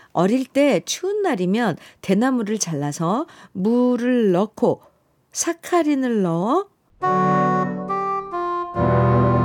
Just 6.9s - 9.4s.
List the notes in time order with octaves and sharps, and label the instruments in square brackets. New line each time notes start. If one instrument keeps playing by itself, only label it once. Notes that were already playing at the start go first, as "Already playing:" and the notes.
[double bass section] D3 F#3 B3 [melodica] F#4
[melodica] G4
F4
[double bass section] E2 B2 G3 B3 [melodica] F4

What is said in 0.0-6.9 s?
어릴 때 추운 날이면 대나무를 잘라서 물을 넣고 사카린을 넣어